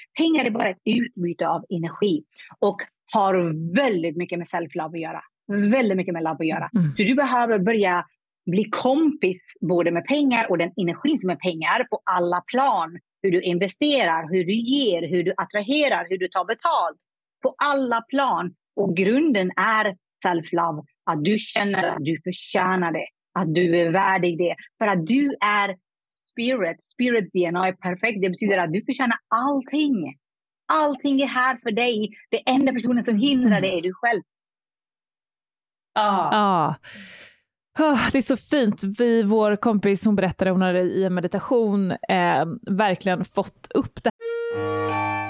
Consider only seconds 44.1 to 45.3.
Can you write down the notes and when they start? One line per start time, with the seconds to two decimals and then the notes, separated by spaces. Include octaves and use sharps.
44.21 A#4
44.51 G#2
44.89 G5 A5